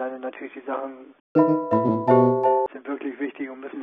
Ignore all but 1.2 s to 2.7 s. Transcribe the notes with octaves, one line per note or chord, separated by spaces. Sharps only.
D#3 B4 E5 B5
D#3
A2 B4 E5 B5
B2
A2
B2 G4 C5 E5 A5
G4 C5 E5 A5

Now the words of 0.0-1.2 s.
sei denn natürlich, die Sachen